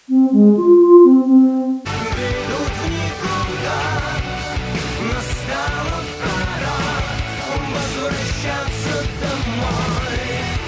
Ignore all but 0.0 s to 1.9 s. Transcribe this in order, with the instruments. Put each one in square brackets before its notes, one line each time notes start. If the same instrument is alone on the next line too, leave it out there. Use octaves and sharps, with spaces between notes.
[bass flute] C4
G#3
F4
F4
C4
C4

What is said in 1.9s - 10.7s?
ведут никуда Настала пора возвращаться домой.